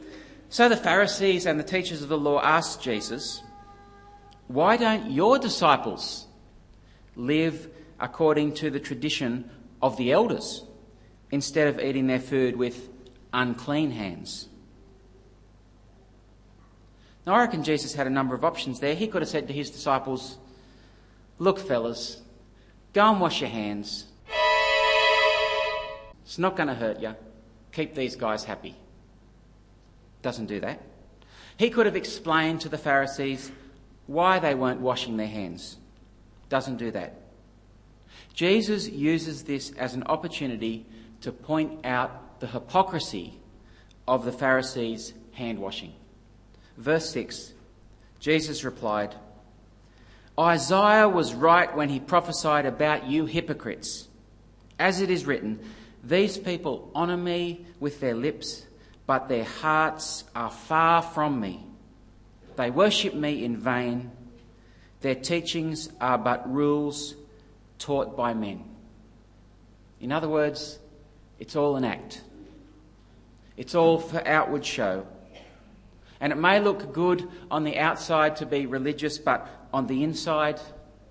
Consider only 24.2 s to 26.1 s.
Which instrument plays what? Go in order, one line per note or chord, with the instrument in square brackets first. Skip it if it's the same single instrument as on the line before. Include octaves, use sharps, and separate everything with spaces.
[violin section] A4 C#5 D#5 E5 B5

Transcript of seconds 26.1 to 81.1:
It's not going to hurt you. Keep these guys happy. Doesn't do that. He could have explained to the Pharisees why they weren't washing their hands. Doesn't do that. Jesus uses this as an opportunity to point out the hypocrisy of the Pharisees' hand washing. Verse 6 Jesus replied, Isaiah was right when he prophesied about you hypocrites. As it is written, These people honour me with their lips, but their hearts are far from me. They worship me in vain. Their teachings are but rules taught by men. In other words, it's all an act. It's all for outward show. And it may look good on the outside to be religious, but on the inside,